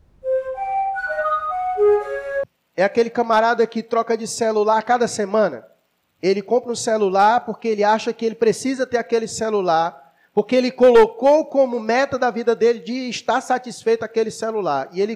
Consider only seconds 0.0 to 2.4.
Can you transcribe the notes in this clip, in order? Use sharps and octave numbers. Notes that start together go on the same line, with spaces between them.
C5
G5
F#6
D#5
D#6
F#5
G#4
C#5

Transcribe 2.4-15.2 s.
é aquele camarada que troca de celular cada semana. Ele compra um celular porque ele acha que ele precisa ter aquele celular, porque ele colocou como meta da vida dele de estar satisfeito aquele celular, e ele